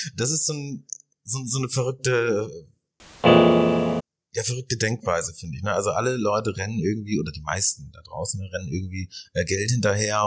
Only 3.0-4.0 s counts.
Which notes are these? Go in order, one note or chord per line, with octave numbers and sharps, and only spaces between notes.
F2 A#2 E3 G#3 C#5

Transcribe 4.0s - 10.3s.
ja, verrückte Denkweise, finde ich. Ne? Also alle Leute rennen irgendwie, oder die meisten da draußen rennen irgendwie äh, Geld hinterher